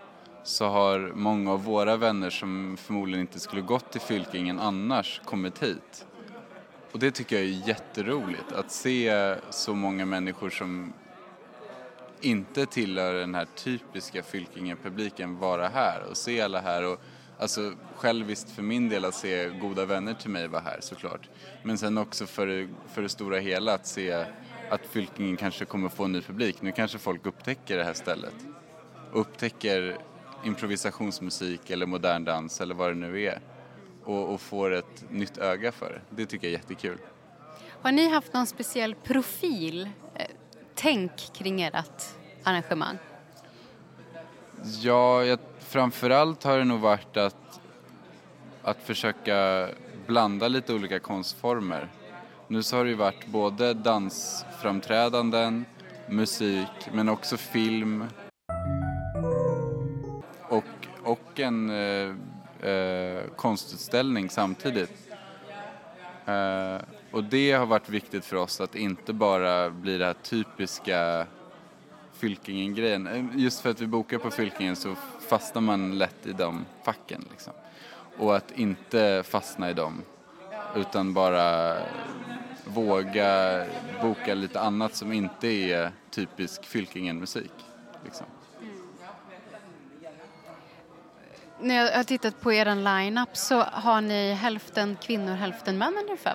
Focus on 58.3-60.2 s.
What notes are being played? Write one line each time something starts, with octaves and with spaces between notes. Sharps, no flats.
F2 E5
C#3
G1 F#5
G1
E3 D5
B4
C3 C5
B4
D#3 A#4
A1
C#3
C#3
G#4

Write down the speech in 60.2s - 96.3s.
och, och en eh, eh, konstutställning samtidigt. Eh, och det har varit viktigt för oss att inte bara bli det här typiska Fylkingen-grejen. Eh, just för att vi bokar på Fylkingen så fastnar man lätt i de facken liksom. Och att inte fastna i dem utan bara våga boka lite annat som inte är typisk Fylkingen-musik. Liksom. När jag har tittat på er line-up så har ni hälften kvinnor, hälften män ungefär